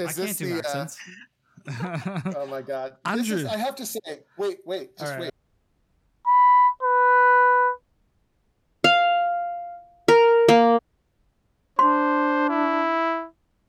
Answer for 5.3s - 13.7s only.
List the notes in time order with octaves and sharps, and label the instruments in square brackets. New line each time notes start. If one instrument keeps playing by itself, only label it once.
[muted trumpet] B5
B4
[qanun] F5
A#4
A#3
[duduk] D4 [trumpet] C5 [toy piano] C6
[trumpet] E4